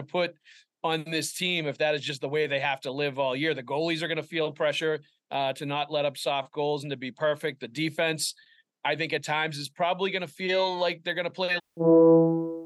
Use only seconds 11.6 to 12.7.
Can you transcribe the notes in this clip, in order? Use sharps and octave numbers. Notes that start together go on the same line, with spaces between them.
E3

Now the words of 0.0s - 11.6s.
to put on this team if that is just the way they have to live all year. The goalies are going to feel pressure uh, to not let up soft goals and to be perfect. The defense, I think at times is probably going to feel like they're going to play a